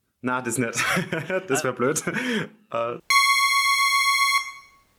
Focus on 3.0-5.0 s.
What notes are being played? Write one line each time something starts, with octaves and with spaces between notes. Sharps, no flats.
C#6 C7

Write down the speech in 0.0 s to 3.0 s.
Na, das nicht. das wäre äh, blöd.